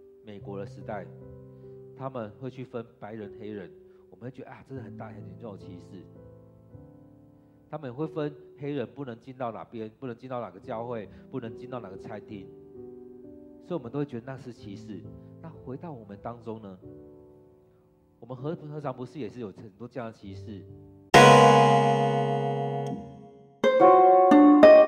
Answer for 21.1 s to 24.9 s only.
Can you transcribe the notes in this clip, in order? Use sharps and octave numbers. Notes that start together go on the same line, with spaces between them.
C#3 G#3 A#3 B3 B4
C5
F4 F#4 C#5
D4
G4 D#5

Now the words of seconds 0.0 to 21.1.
美国的时代，他们会去分白人、黑人，我们会觉得啊，这是很大很严重的歧视。他们会分黑人不能进到哪边，不能进到哪个教会，不能进到哪个餐厅，所以我们都会觉得那是歧视。”那回到我们当中呢？我们何何尝不是也是有很多这样的歧视？